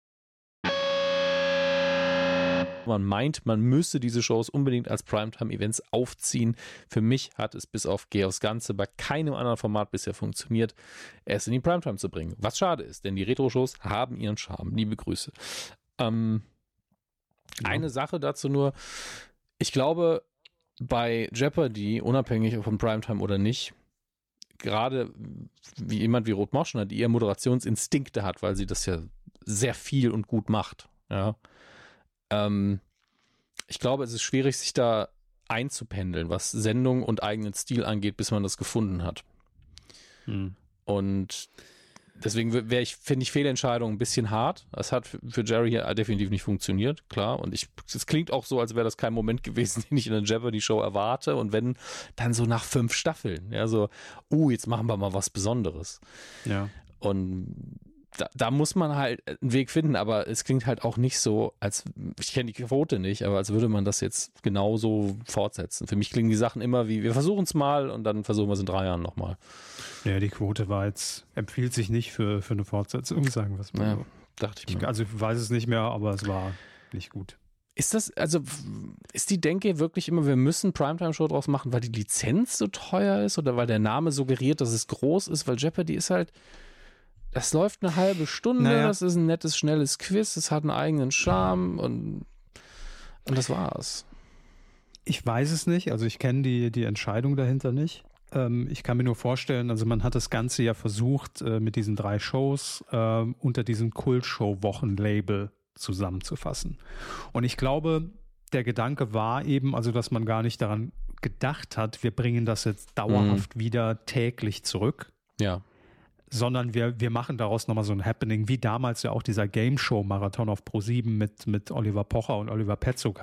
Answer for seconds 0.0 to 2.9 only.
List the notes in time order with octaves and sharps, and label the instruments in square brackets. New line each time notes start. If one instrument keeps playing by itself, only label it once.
[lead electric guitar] F2 C#5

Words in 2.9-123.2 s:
man meint, man müsse diese Shows unbedingt als Primetime-Events aufziehen. Für mich hat es bis auf aufs Ganze bei keinem anderen Format bisher funktioniert, es in die Primetime zu bringen. Was schade ist, denn die Retro-Shows haben ihren Charme. Liebe Grüße. Ähm, ja. Eine Sache dazu nur. Ich glaube, bei Jeopardy, unabhängig von Primetime oder nicht, gerade wie jemand wie Ruth Moschner, die eher Moderationsinstinkte hat, weil sie das ja sehr viel und gut macht. Ja. Ähm, ich glaube, es ist schwierig, sich da einzupendeln, was Sendung und eigenen Stil angeht, bis man das gefunden hat. Hm. Und deswegen wäre ich, finde ich Fehlentscheidungen ein bisschen hart. Es hat für Jerry hier definitiv nicht funktioniert, klar. Und ich, es klingt auch so, als wäre das kein Moment gewesen, den ich in einer Jeopardy-Show erwarte. Und wenn, dann so nach fünf Staffeln. Ja, so, uh, jetzt machen wir mal was Besonderes. Ja. Und da, da muss man halt einen Weg finden, aber es klingt halt auch nicht so, als ich kenne die Quote nicht, aber als würde man das jetzt genauso fortsetzen. Für mich klingen die Sachen immer wie, wir versuchen es mal und dann versuchen wir es in drei Jahren nochmal. Ja, die Quote war jetzt, empfiehlt sich nicht für, für eine Fortsetzung, sagen wir es mal. Ja, dachte ich mir. Also ich weiß es nicht mehr, aber es war nicht gut. Ist das, also, ist die Denke wirklich immer, wir müssen Primetime-Show draus machen, weil die Lizenz so teuer ist oder weil der Name suggeriert, dass es groß ist? Weil Jeopardy ist halt, das läuft eine halbe Stunde, naja. das ist ein nettes, schnelles Quiz, es hat einen eigenen Charme und, und das war's. Ich weiß es nicht, also ich kenne die, die Entscheidung dahinter nicht. Ähm, ich kann mir nur vorstellen, also man hat das Ganze ja versucht, äh, mit diesen drei Shows äh, unter diesem Kult-Show-Wochen-Label zusammenzufassen. Und ich glaube, der Gedanke war eben, also dass man gar nicht daran gedacht hat, wir bringen das jetzt dauerhaft mhm. wieder täglich zurück. Ja sondern wir, wir machen daraus nochmal so ein Happening, wie damals ja auch dieser Game Show Marathon auf Pro7 mit, mit Oliver Pocher und Oliver Petzuk